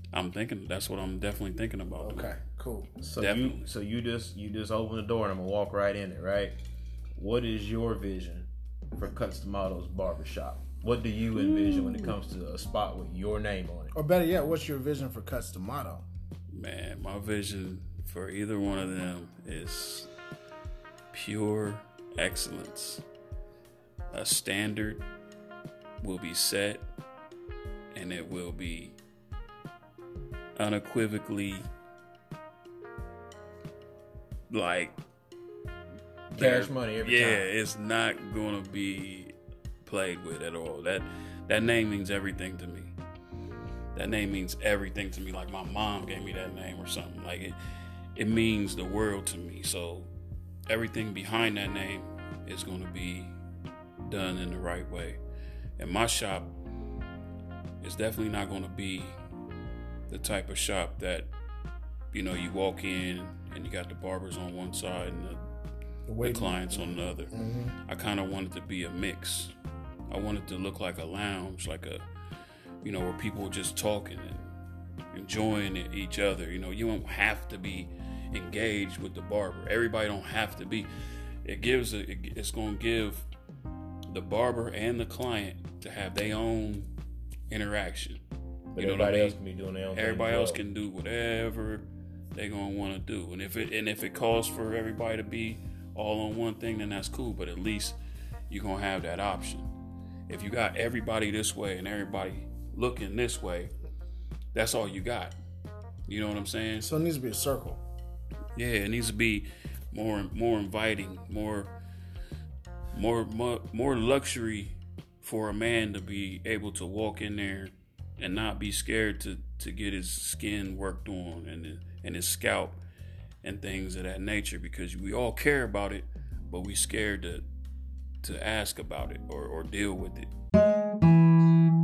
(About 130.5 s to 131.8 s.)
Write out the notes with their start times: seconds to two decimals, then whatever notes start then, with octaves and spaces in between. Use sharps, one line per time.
130.54 G#3
131.02 E3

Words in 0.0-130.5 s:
I'm thinking that's what I'm definitely thinking about. doing. Okay, cool. So Definitely. you so you just you just open the door and I'm gonna walk right in it, right? What is your vision for Cutz Da Mato's Barbershop? What do you envision when it comes to a spot with your name on it? Or better yet, what's your vision for Cuts Tomato? Man, my vision for either one of them is pure excellence. A standard will be set and it will be unequivocally like Cash money every yeah, time. it's not gonna be played with at all. That that name means everything to me. That name means everything to me. Like my mom gave me that name or something. Like it, it means the world to me. So everything behind that name is gonna be done in the right way. And my shop is definitely not gonna be the type of shop that you know you walk in and you got the barbers on one side and the The the clients on the other. Mhm. I kind of wanted to be a mix. I wanted to look like a lounge, like a, you know, where people were just talking and enjoying each other. You know, you don't have to be engaged with the barber. Everybody don't have to be. It gives a, it's going to give the barber and the client to have their own interaction. But You know what I everybody mean? else can be doing their own thing Everybody as else well. can do whatever they're gonna want to do, and if it and if it calls for everybody to be all on one thing, then that's cool. But at least you're gonna have that option. If you got everybody this way and everybody looking this way, that's all you got. You know what I'm saying? So it needs to be a circle. Yeah, it needs to be more more inviting, more more more, more luxury for a man to be able to walk in there and not be scared to to get his skin worked on and and his scalp and things of that nature because we all care about it, but we scared to to ask about it or, or deal with it